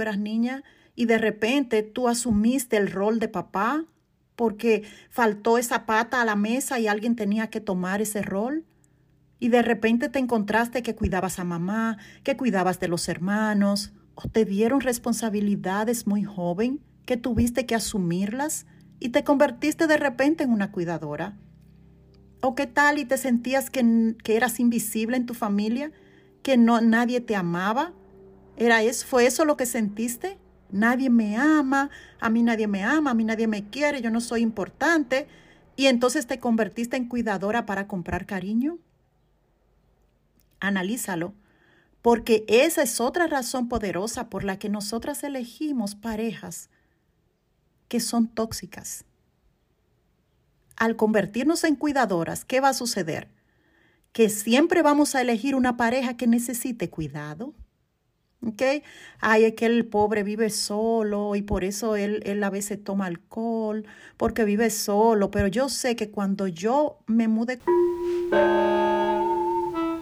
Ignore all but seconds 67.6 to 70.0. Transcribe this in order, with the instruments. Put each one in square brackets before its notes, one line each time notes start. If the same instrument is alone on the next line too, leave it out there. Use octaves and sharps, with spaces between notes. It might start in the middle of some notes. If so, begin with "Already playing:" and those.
[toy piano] F4
[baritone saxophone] G#3 [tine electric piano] F4 [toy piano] C#5 D5 [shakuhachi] A5
[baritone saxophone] E4